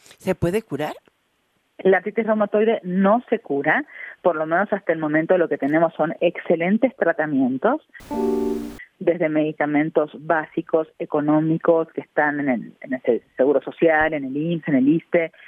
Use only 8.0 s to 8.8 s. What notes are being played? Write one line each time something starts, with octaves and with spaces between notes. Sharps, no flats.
A#3 D4 F#4 G4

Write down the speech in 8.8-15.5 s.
desde medicamentos básicos, económicos, que están en el, en el Seguro Social, en el IMSS, en el ISTE,